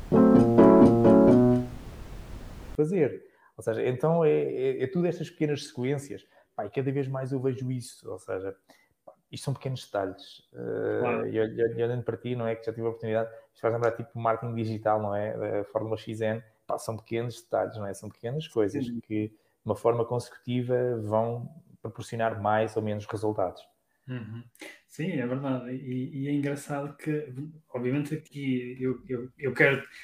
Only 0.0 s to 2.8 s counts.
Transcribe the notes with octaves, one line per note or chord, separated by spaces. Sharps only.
F#3 A3 C4
A#2
F#3 A3 C#4 E4
A#2
F#3 A3 C#4 E4
B2